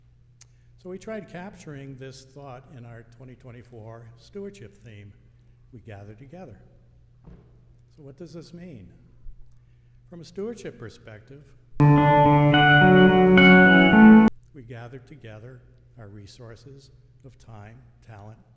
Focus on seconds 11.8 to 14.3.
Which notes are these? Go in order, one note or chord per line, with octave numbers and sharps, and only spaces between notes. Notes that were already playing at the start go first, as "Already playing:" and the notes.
Already playing: D3
D4
D3
D3 F#5
F#3
F#3
C#4 F#5
E3
A3